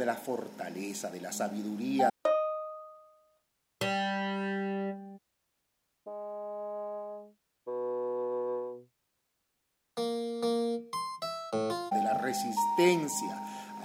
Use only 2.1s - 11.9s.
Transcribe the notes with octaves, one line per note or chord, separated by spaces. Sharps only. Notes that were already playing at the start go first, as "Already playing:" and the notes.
D#5
G3
G#3
B2
A#3
A#3
C6
E5
A2
F4